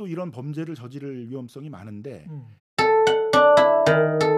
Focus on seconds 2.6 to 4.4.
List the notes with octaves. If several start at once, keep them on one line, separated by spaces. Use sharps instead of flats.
A4
F#5
D4
E4
D#3
A4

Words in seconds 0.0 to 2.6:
또 이런 범죄를 저지를 위험성이 많은데 음.